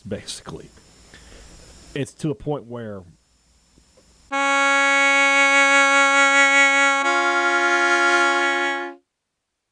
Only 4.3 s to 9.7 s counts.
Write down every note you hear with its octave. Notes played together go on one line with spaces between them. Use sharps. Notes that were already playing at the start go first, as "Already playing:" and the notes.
C#4
C#4 F4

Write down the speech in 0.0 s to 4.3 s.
Basically, it's to the point where